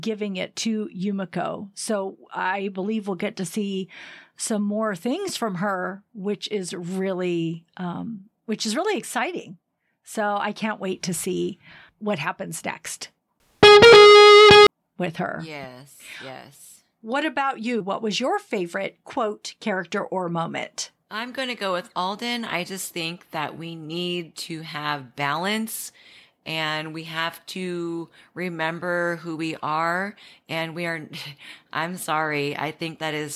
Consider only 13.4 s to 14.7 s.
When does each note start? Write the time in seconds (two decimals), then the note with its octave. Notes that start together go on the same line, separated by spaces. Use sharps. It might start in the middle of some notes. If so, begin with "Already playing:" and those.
13.63 G#4
13.83 A#4
13.93 G#4
14.51 G#4